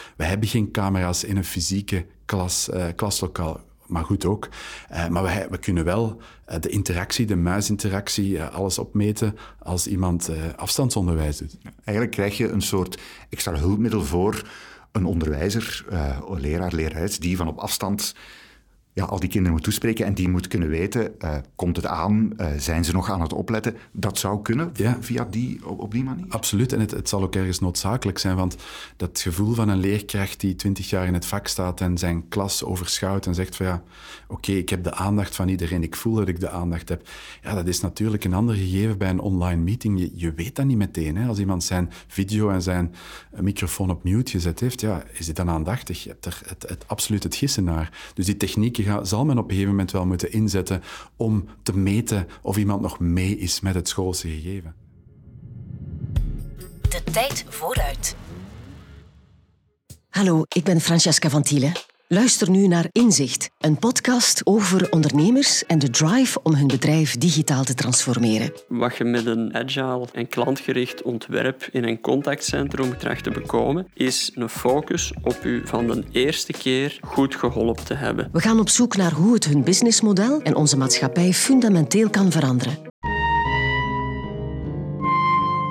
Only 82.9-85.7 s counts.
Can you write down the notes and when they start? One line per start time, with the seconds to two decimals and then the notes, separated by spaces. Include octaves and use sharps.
83.04 C#2 C3 D#3 G#3 A#5
83.44 C#2 C3 D#3 G#3 B5
83.83 C#2 C3 D#3 G#3
84.23 C#2 C3 D#3 G#3
84.63 G2 D3 F3
85.02 G2 D3 F3 C6
85.41 G2 D3 F3